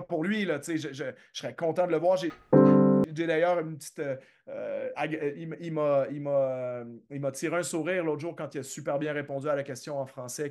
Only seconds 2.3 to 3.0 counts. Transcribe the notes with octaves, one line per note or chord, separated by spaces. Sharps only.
D3 G3 C4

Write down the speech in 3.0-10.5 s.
d'ailleurs une petite. Euh, il m'a tiré un sourire l'autre jour quand il a super bien répondu à la question en français